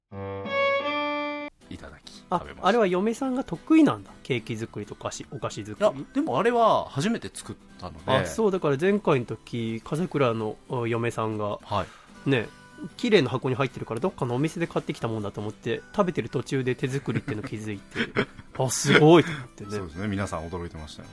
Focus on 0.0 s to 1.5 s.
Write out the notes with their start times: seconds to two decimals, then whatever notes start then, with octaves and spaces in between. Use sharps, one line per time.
0.13 G2
0.47 C#5
0.82 D4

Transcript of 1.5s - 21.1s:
いただき、あ食べました。あれは嫁さんが得意なんだ？ケーキ作りとかしお菓子作いやり。、でもあれは初めて作ったので、あそうだから前回の時風倉のお嫁さんがはい。ね綺麗な箱に入ってるからどっかのお店で買ってきたもんだと思って食べてる途中で手作りっていうの気づいてあすごいと思ってね。そうですね、皆さん驚いてましたね。